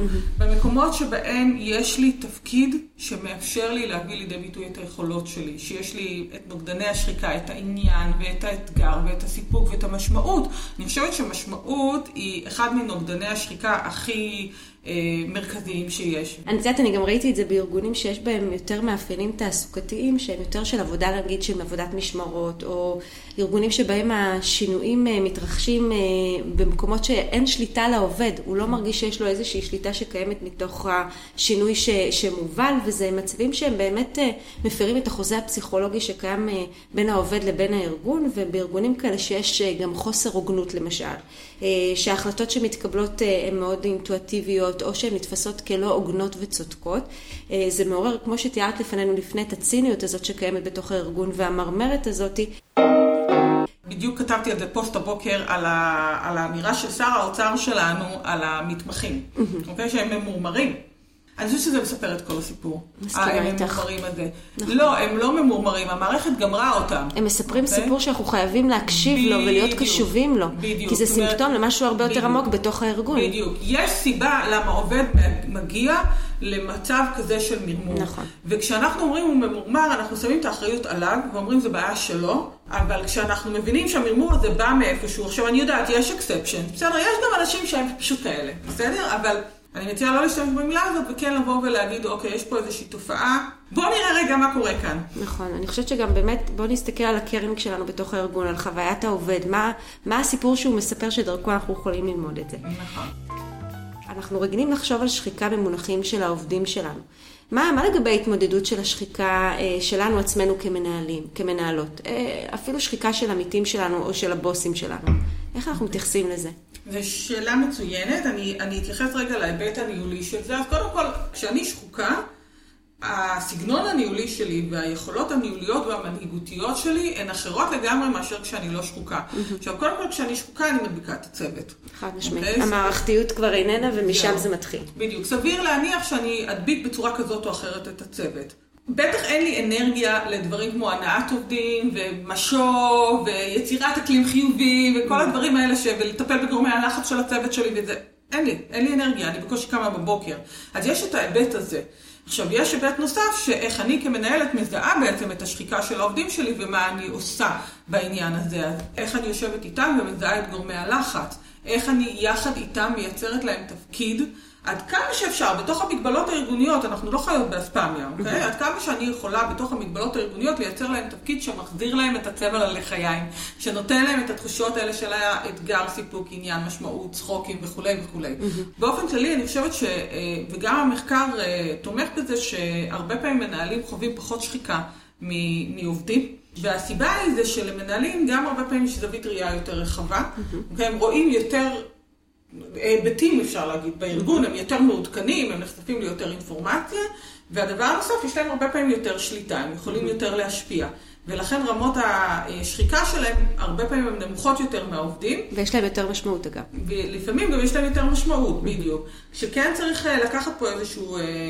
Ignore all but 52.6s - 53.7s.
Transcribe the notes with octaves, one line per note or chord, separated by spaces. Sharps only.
C4 D#4 A#4 D#5
D#3 F#3 C4 F#4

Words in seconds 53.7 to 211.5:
בדיוק כתבתי על זה פוסט הבוקר על, ה, על האמירה של שר האוצר שלנו על המתמחים, אוקיי? שהם ממורמרים. אני חושבת שזה מספר את כל הסיפור. מסכימה איתך. הממורמרים הזה. נכון. לא, הם לא ממורמרים, המערכת גמרה אותם. הם מספרים okay? אוקיי? סיפור שאנחנו חייבים להקשיב בדיוק, לו ולהיות קשובים לו. בדיוק. כי זה סימפטום למשהו הרבה בדיוק, יותר עמוק בתוך הארגון. בדיוק. יש סיבה למה עובד מגיע למצב כזה של מרמור. נכון. וכשאנחנו אומרים הוא ממורמר, אנחנו שמים את האחריות עליו, ואומרים זה בעיה שלו, אבל כשאנחנו מבינים שהמרמור הזה בא מאיפשהו, עכשיו אני יודעת, יש exception, בסדר, יש גם אנשים שהם פשוט כאלה, בסדר? אבל... אני מציעה לא להשתמש במילה הזאת, וכן לבוא ולהגיד, אוקיי, יש פה איזושהי תופעה, בוא נראה רגע מה קורה כאן. נכון, אני חושבת שגם באמת, בוא נסתכל על הקרינג שלנו בתוך הארגון, על חוויית העובד, מה, מה הסיפור שהוא מספר שדרכו אנחנו יכולים ללמוד את זה. נכון. אנחנו רגילים לחשוב על שחיקה במונחים של העובדים שלנו. מה, מה לגבי ההתמודדות של השחיקה אה, שלנו עצמנו כמנהלים, כמנהלות? אה, אפילו שחיקה של עמיתים שלנו או של הבוסים שלנו. איך אנחנו מתייחסים לזה? זו שאלה מצוינת, אני, אני אתייחס רגע להיבט הניהולי של זה. אז קודם כל, כשאני שחוקה, הסגנון הניהולי שלי והיכולות הניהוליות והמנהיגותיות שלי הן אחרות לגמרי מאשר כשאני לא שחוקה. עכשיו, קודם כל, כשאני שחוקה, אני מדביקה את הצוות. חד משמעית. Okay? אוקיי? המערכתיות כבר איננה ומשם זה מתחיל. בדיוק. סביר להניח שאני אדביק בצורה כזאת או אחרת את הצוות. בטח אין לי אנרגיה לדברים כמו הנעת עובדים ומשוב ויצירת אקלים חיובי וכל הדברים האלה ש... ולטפל בגורמי הלחץ של הצוות שלי וזה. אין לי, אין לי אנרגיה, אני בקושי קמה בבוקר. אז יש את ההיבט הזה. עכשיו, יש היבט נוסף, שאיך אני כמנהלת מזהה בעצם את השחיקה של העובדים שלי ומה אני עושה בעניין הזה. אז איך אני יושבת איתם ומזהה את גורמי הלחץ. איך אני יחד איתם מייצרת להם תפקיד. עד כמה שאפשר, בתוך המגבלות הארגוניות, אנחנו לא חיות באספמיה, אוקיי? עד כמה שאני יכולה בתוך המגבלות הארגוניות לייצר להם תפקיד שמחזיר להם את הצבע ללחיים, שנותן להם את התחושות האלה של האתגר, סיפוק, עניין, משמעות, צחוקים וכולי וכולי. באופן כללי, אני חושבת ש... אה, וגם המחקר אה, תומך בזה שהרבה פעמים מנהלים חווים פחות שחיקה מעובדים. והסיבה היא זה שלמנהלים גם הרבה פעמים יש זווית ראייה יותר רחבה, אוקיי? הם רואים יותר היבטים אפשר להגיד בארגון, הם יותר מעודכנים, הם נחשפים ליותר אינפורמציה, והדבר הנוסף, יש להם הרבה פעמים יותר שליטה, הם יכולים יותר להשפיע. ולכן רמות השחיקה שלהם הרבה פעמים הן נמוכות יותר מהעובדים. ויש להם יותר משמעות אגב. ולפעמים גם יש להם יותר משמעות, בדיוק. שכן צריך אה, לקחת פה איזשהו, אה,